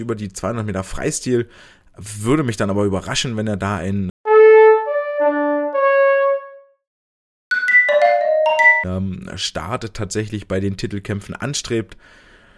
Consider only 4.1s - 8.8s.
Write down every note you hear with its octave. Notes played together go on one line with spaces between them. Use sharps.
A4
D5
D4
C#5
F#6
B6
D5
F5
D#5
A#5
B6